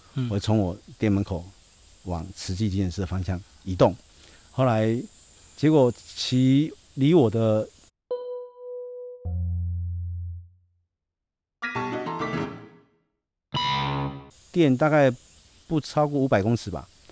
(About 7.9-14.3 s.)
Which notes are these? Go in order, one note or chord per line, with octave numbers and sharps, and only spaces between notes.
B4
F2
D6 F6 G#6 A#6 B6 D#7
B1 G3 A5 C#6
D4 F#4 D#5
E3 A4 A#5 C6
C2 D#3 A3 D6 B6
A1 E2 G#2 C#3 E3
C#2 B5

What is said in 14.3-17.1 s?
店大概不超过五百公尺吧，